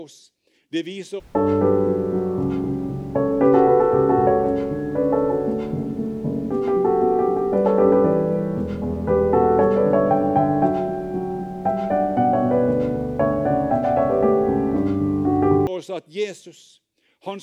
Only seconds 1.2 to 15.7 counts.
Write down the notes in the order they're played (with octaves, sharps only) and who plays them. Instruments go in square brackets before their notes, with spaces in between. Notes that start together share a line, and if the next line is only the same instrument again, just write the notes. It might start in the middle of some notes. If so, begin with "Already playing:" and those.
[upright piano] G2 A4 C#5
F#3 G4 B4
F#3
F#3
C#2
C#3
C#3
C#2 A4 C#5
C#3 G4 B4
F#4 A4
C#3 G4 B4
F#4 A4
C#2 G4
F#4 A4
C#2
A4 C#5
F#2
D3
C#4 B4 D5
A4 C#5
D3
F#4 A4
A3
F#1
A3
F#1
B3 G4
G4
F#3
F#4 A4
B3 F#4
G4
F#3
G4
G3 B4 D5
A4 C#5
F#2 G4 B4
G4 B4
E3 B4 D5
G3
E1
E2
E1 G4 B4
B2 F#4 A4
G3 A4 C#5
B4 D5
D3
C#5 E5
D3 E5 G5
D3 E5 G5
F#3 E5 G5
F#3
F#3
F#3
G3 E5 G5
D4 D5 F#5
B2 D5 F#5
C#5 E5
B2
B4 D5
D2
D2
D2 C#5 E5
C#3 D5 F#5
B2 E5 G5
D5 F#5
C#2 C#5 E5
G4 B4
A3 G4
C#2
G2
D3
G2 F#4
G4
D3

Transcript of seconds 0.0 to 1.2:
oss? Det viser